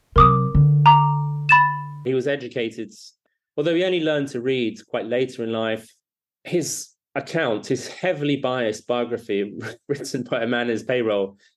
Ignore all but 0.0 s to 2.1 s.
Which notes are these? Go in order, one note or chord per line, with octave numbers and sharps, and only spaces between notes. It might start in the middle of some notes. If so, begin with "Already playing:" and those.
C3 F#3 A#4 D6 D#6
D3
A#5 D6
B5 A6 E7